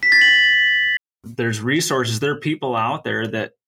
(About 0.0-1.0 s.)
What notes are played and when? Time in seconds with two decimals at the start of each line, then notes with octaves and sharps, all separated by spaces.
0.03 B6
0.12 A6
0.21 F#7